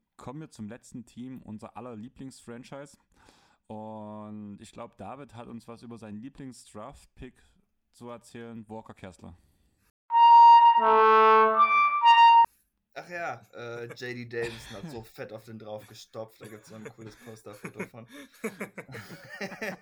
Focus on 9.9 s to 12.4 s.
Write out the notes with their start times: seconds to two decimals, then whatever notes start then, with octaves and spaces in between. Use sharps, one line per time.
10.13 A#5
10.80 A3
11.57 D6
12.04 A#5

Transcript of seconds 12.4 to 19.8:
Ach ja, äh, JD Davidson hat so fett auf den drauf gestopft. Da gibt es so ein cooles Posterfoto von.